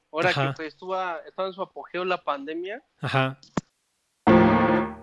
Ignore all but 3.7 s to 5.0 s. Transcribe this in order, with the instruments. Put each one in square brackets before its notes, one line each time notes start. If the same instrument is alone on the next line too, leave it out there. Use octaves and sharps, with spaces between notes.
[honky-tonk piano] D#2 A2 F3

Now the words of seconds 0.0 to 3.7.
Ahora Ajá. que pues, estuvo, estaba en su apogeo la pandemia, Ajá.